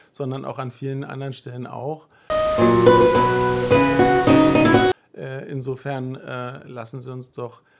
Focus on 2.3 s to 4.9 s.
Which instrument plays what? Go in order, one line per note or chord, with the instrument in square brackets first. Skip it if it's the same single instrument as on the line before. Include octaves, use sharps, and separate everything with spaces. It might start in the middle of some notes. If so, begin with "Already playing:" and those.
Already playing: [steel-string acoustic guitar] D#5
A#2 F#3
B4
B4
B2 F#3 B4
C#3 E3 B4
F#4
C#3 F#3 D#4
D#4
E4
F#4